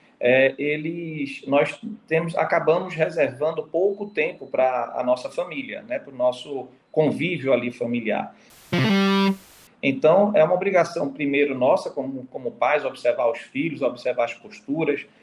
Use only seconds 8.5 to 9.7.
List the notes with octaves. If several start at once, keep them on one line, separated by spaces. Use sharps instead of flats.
F3
C3
A3
G3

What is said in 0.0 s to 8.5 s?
é, eles, nós temos, acabamos reservando pouco tempo para a nossa família, né, para o nosso convívio ali familiar.